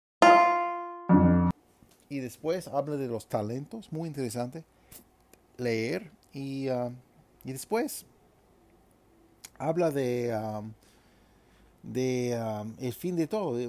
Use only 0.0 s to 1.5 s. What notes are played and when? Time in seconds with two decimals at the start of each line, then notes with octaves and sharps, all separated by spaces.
0.22 F4
1.09 F2 D3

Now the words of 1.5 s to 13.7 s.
Y después habla de los talentos, muy interesante leer. Y, um, y después habla de, um, de um, el fin de todo.